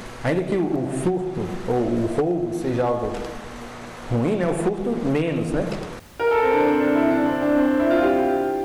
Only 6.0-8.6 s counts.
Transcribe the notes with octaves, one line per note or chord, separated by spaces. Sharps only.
A#4
A4
C4
D4
C4
D4
E4
D4
C4
D4
C4
E4
F4
G4